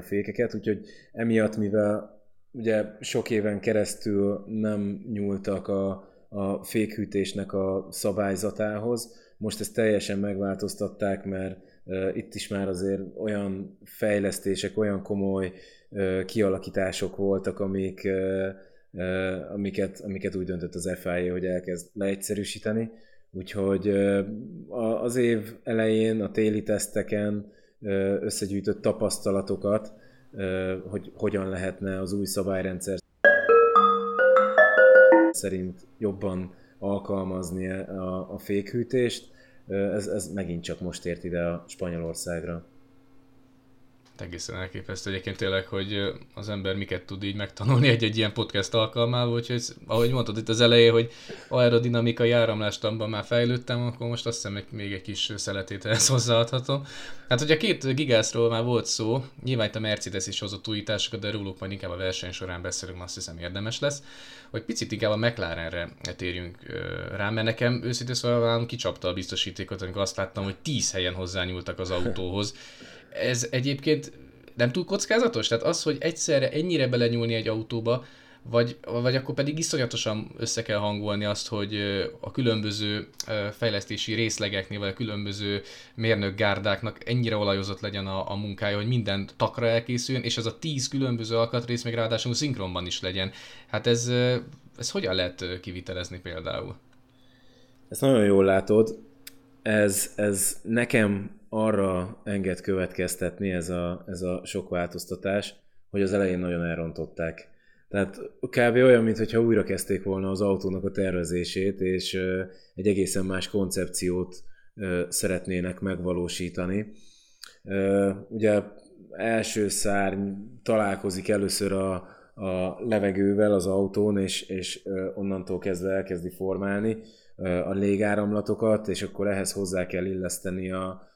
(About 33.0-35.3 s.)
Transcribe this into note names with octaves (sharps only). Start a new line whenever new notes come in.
D5
A#4
D#6
C5
E6
D#5
C5
C5
E4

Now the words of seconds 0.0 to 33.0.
fékeket, úgyhogy emiatt, mivel ugye sok éven keresztül nem nyúltak a, a fékhűtésnek a szabályzatához, most ezt teljesen megváltoztatták, mert itt is már azért olyan fejlesztések, olyan komoly kialakítások voltak, amik, amiket, amiket úgy döntött az FIA, hogy elkezd leegyszerűsíteni. Úgyhogy az év elején a téli teszteken összegyűjtött tapasztalatokat, hogy hogyan lehetne az új szabályrendszer